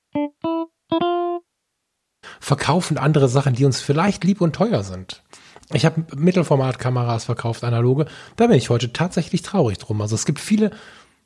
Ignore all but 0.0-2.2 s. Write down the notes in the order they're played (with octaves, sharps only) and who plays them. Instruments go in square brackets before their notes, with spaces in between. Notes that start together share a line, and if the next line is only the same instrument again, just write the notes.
[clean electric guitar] D4
E4
E4
F4